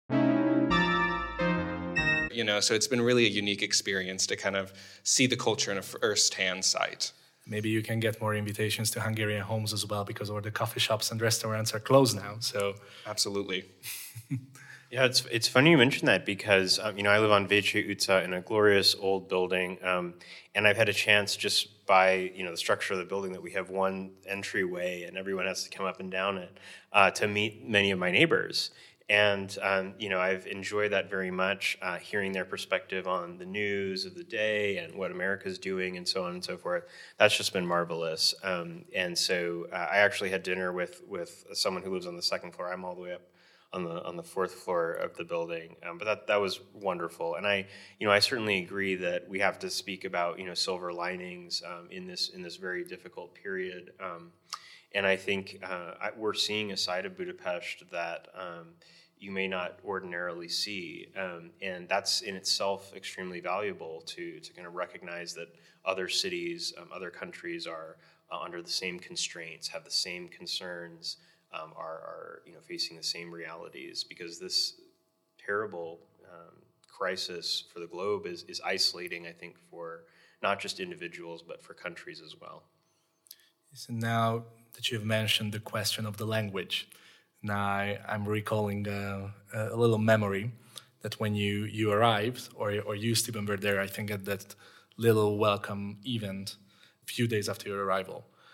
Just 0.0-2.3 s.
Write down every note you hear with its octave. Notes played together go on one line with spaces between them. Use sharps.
C3 A3 C#4 D#4 E4
A1 F3 A#5 D6 E6 A6
F3 D#4 C5
F2
A1 D#3 A#6 E7